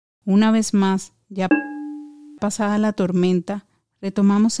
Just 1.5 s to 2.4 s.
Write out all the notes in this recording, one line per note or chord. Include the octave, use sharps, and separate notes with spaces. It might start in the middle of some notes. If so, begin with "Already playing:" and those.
D4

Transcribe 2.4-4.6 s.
pasada la tormenta, retomamos